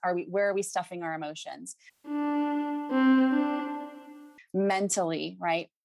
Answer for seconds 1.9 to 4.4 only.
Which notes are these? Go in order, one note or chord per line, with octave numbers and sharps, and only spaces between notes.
D4
C4
D4